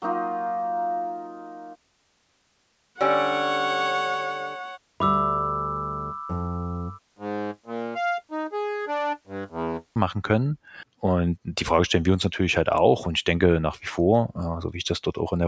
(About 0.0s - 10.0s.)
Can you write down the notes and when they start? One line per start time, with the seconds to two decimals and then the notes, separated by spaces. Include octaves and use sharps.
0.02 F#3 A#3 D#4 F4
3.01 D3 G3 C#4 C#5 F#5
5.00 D2 G3 E5 B5 D6 E6
6.29 F2
7.19 G#2
7.66 A#2
7.95 F5
8.31 D#4
8.52 G#4
8.88 D4
9.27 G2
9.50 E2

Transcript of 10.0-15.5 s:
machen können. Und die Frage stellen wir uns natürlich halt auch. Und ich denke nach wie vor, äh, so wie ich das dort auch in der